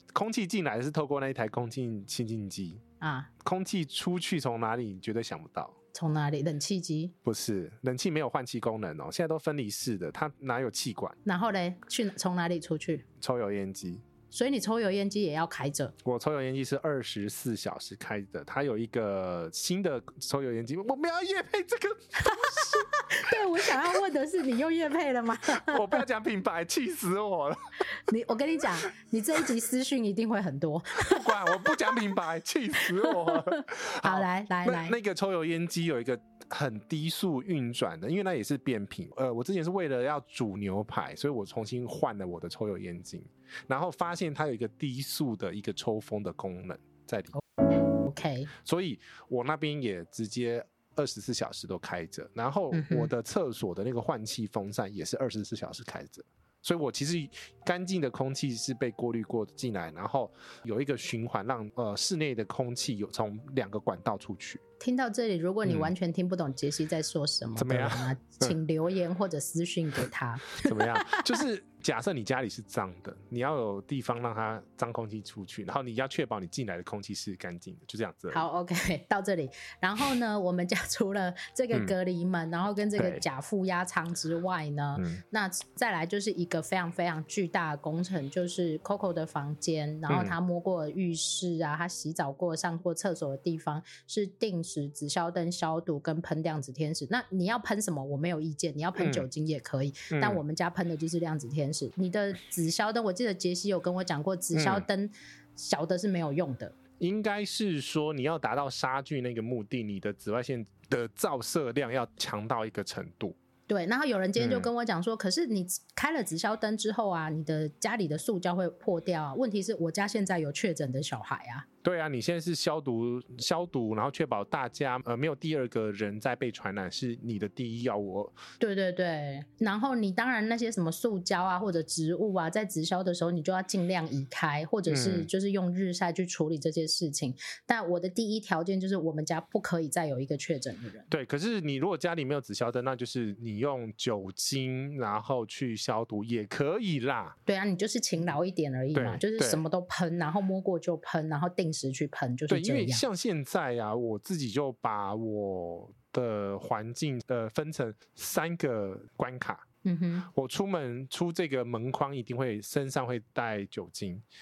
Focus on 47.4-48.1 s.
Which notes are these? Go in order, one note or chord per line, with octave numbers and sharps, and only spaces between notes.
G2 E3 A3 C#4 C#5 E5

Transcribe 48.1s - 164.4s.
OK，所以 我那边也直接二十四小时都开着，然后我的厕所的那个换气风扇也是二十四小时开着。所以，我其实干净的空气是被过滤过进来，然后有一个循环，让呃室内的空气有从两个管道出去。听到这里，如果你完全听不懂杰西在说什么，怎么样？请留言或者私讯给他。怎么样？就是。假设你家里是脏的，你要有地方让它脏空气出去，然后你要确保你进来的空气是干净的，就这样子。好，OK， 到这里。然后呢，我们家除了这个隔离门，嗯、然后跟这个假负压舱之外呢，那再来就是一个非常非常巨大的工程，就是 Coco 的房间，然后他摸过浴室啊，他洗澡过、上过厕所的地方是定时紫消灯消毒跟喷量子天使。那你要喷什么？我没有意见，你要喷酒精也可以，嗯、但我们家喷的就是量子天使。是你的紫消灯，我记得杰西有跟我讲过，紫消灯小的是没有用的。应该是说你要达到杀菌那个目的，你的紫外线的照射量要强到一个程度。对，然后有人今天就跟我讲说，可是你开了直消灯之后啊，你的家里的塑胶会破掉啊。问题是我家现在有确诊的小孩啊。对啊，你现在是消毒消毒，然后确保大家呃没有第二个人在被传染，是你的第一要务。对对对，然后你当然那些什么塑胶啊或者植物啊，在直销的时候你就要尽量移开，或者是就是用日晒去处理这些事情。嗯、但我的第一条件就是我们家不可以再有一个确诊的人。对，可是你如果家里没有直消灯，那就是你用酒精然后去消毒也可以啦。对啊，你就是勤劳一点而已嘛，就是什么都喷，然后摸过就喷，然后定。时去喷就是因为像现在啊，我自己就把我的环境呃分成三个关卡。嗯哼，我出门出这个门框一定会身上会带酒精，